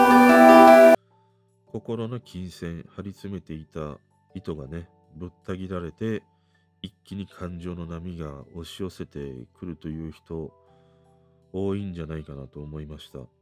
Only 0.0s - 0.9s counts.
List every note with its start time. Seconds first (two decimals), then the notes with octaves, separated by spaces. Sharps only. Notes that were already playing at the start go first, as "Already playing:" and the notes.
Already playing: B3 G4 B4
0.11 D5
0.29 E4
0.49 G4
0.67 E4